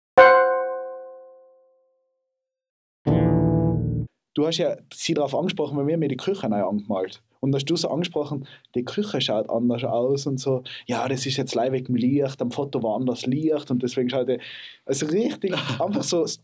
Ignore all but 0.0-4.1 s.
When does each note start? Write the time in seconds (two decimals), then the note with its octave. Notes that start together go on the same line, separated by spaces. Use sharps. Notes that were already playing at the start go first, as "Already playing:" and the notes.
0.18 C5 F#5
3.07 A#1 D#2 D3 E3